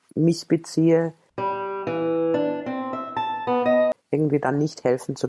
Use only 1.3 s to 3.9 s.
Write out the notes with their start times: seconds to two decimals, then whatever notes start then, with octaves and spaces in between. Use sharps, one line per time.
1.38 G3
1.87 E3
2.34 D4
2.66 C4
2.93 E5
3.17 A5
3.47 B3
3.66 D#5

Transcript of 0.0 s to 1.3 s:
mich beziehe,